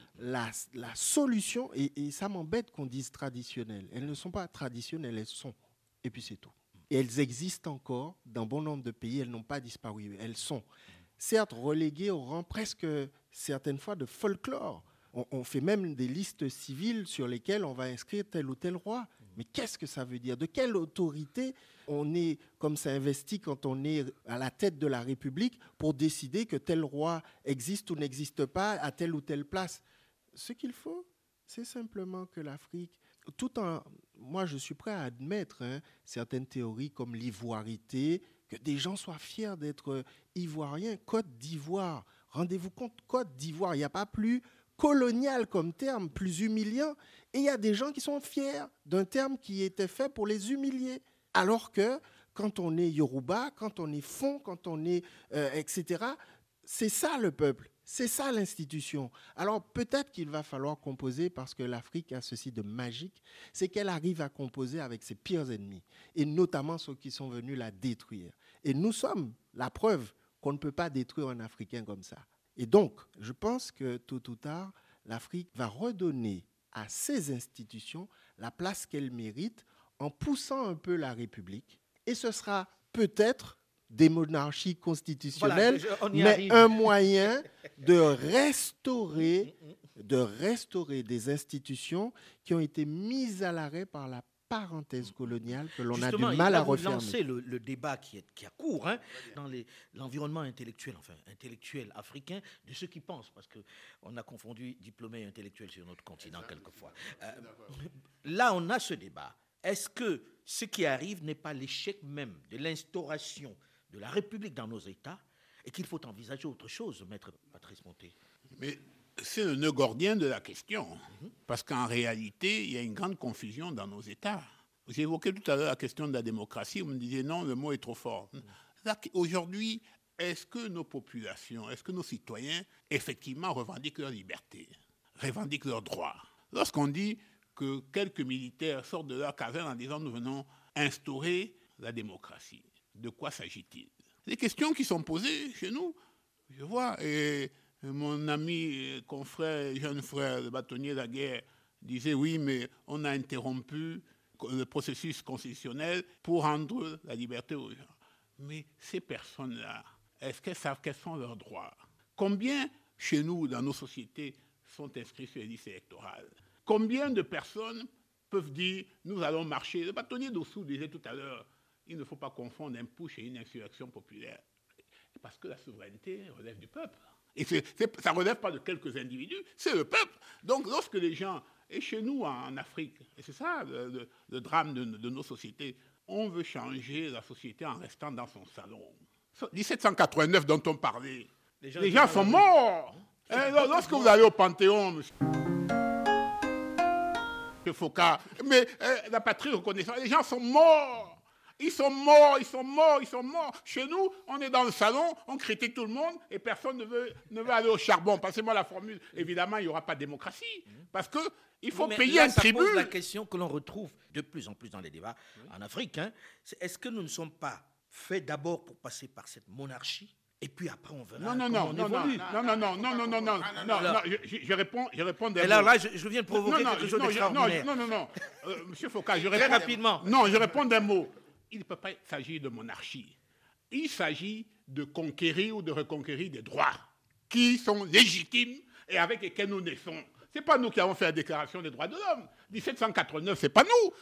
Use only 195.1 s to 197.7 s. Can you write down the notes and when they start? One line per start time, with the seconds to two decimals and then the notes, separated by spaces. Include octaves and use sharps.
195.21 C3 D#3
195.33 C5
195.45 C#3 F3
195.69 A#3 C#4 F5
196.06 G#4
196.42 C4 D#4 C5
196.78 F4
197.15 A#4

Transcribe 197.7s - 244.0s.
Foucault, mais euh, la patrie reconnaissante, les gens sont morts. Ils sont morts, ils sont morts, ils sont morts. Chez nous, on est dans le salon, on critique tout le monde et personne ne veut, ne veut aller au charbon. Passez-moi la formule. Évidemment, il n'y aura pas de démocratie parce que il faut Oui, payer là, un ça tribut. pose la question que l'on retrouve de plus en plus dans les débats en Afrique. hein. C'est est-ce que nous ne sommes pas faits d'abord pour passer par cette monarchie et puis après on verra Non, non, non, on non, non, non, non, non, non, non, non, non, non, non, je, réponds, je réponds Et là, je, je viens de provoquer non, non, quelque chose d'extraordinaire. Non, non, non, non. Euh, Monsieur Foucault, je Très réponds rapidement. Non, je réponds d'un mot. Il ne peut pas s'agir de monarchie. Il s'agit de conquérir ou de reconquérir des droits qui sont légitimes et avec lesquels nous naissons. C'est pas nous qui avons fait la déclaration des droits de l'homme. 1789, c'est pas nous.